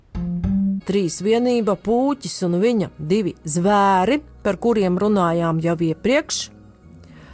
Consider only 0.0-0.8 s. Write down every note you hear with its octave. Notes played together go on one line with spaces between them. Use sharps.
F3
G3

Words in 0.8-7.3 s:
trīsvienība, puķis un viņa divi zvēri, par kuriem runājām jau iepriekš,